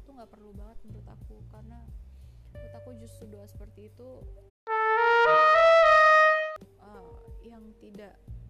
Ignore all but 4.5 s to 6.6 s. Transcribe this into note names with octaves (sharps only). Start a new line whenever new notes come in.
A4
A#4
D#5
E5
D#5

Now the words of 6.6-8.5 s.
uh, yang tidak